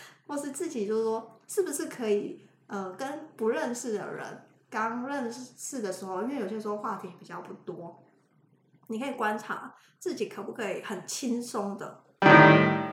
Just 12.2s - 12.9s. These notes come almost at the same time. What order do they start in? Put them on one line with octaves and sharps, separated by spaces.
G3 D#3 A2